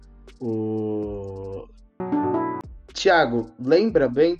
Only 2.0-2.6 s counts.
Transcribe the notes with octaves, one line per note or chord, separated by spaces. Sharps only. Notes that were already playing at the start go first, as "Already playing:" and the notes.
Already playing: B2 F#3
D4
B2
E4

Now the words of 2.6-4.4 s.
Tiago, lembra bem?